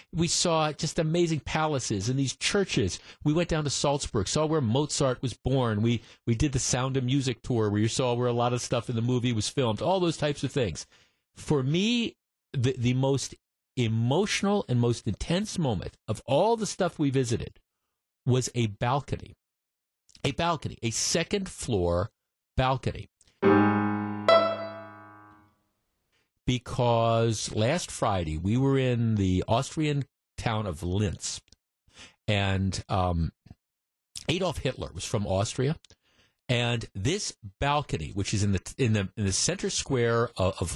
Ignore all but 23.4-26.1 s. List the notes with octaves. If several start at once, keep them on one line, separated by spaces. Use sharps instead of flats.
G#2 G3
E5